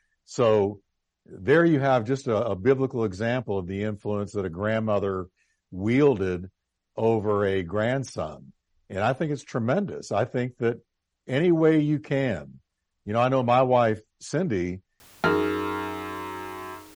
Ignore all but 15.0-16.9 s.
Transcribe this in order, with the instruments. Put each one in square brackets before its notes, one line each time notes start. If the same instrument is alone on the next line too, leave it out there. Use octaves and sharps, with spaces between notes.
[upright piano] F#2 F6 [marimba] D#4 G#4 A#4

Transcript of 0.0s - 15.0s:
So there you have just a, a biblical example of the influence that a grandmother wielded over a grandson. And I think it's tremendous. I think that any way you can. You know, I know my wife, Cindy,